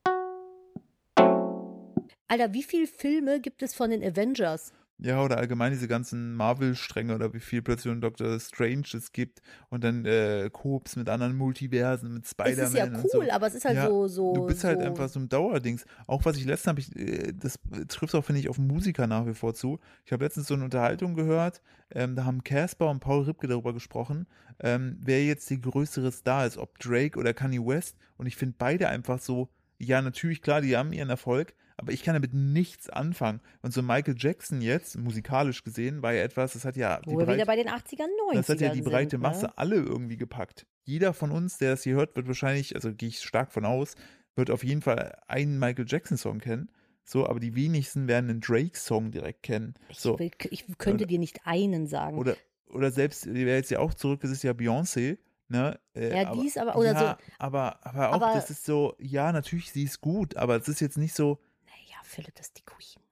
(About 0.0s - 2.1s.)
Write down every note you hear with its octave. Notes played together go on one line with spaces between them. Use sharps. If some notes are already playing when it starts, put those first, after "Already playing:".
F#4
F#3 A3 C4 C#4 E4 F#4